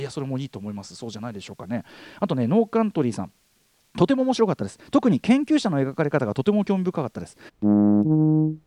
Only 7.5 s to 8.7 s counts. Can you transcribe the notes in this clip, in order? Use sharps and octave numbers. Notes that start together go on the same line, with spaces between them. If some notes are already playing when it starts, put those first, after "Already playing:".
G#2
D#3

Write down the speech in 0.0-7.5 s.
いやそれもいいと思います。そうじゃないでしょうかね。あとねノーカントリーさん。とても面白かったです。特に研究者の描かれ方がとても興味深かったです。